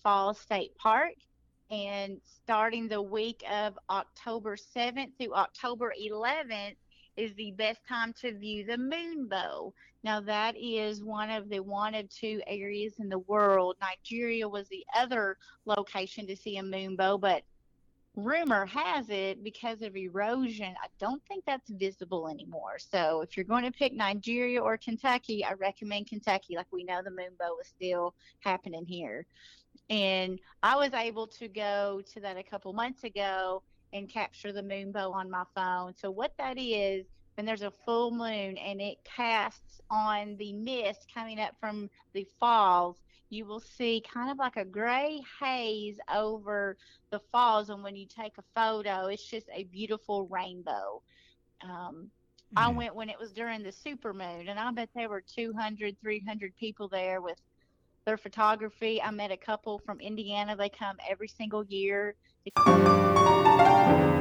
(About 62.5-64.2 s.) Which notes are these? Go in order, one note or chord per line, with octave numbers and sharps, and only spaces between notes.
D6
G2 F3 C#6
D6
C#6
A#5
A5
F5
G5
E2 D3 F3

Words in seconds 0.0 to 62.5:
Falls State Park. And starting the week of October 7th through October 11th is the best time to view the moonbow. Now, that is one of the one of two areas in the world. Nigeria was the other location to see a moonbow, but rumor has it because of erosion, I don't think that's visible anymore. So if you're going to pick Nigeria or Kentucky, I recommend Kentucky. Like we know the moonbow is still happening here. And I was able to go to that a couple months ago and capture the moonbow on my phone. So what that is, when there's a full moon and it casts on the mist coming up from the falls, you will see kind of like a gray haze over the falls. And when you take a photo, it's just a beautiful rainbow. Um, mm. I went when it was during the super moon, and I bet there were 200, 300 people there with their photography. I met a couple from Indiana. They come every single year to